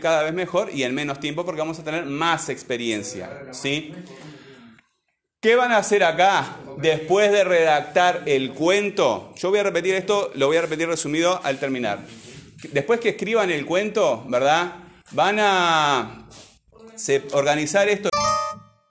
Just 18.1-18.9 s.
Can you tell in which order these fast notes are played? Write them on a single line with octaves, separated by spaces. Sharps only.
D5 A5 C6 D#5 D#6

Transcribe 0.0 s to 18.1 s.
cada vez mejor y en menos tiempo porque vamos a tener más experiencia, ¿sí? ¿Qué van a hacer acá después de redactar el cuento? Yo voy a repetir esto, lo voy a repetir resumido al terminar. Después que escriban el cuento, ¿verdad? Van a se- organizar esto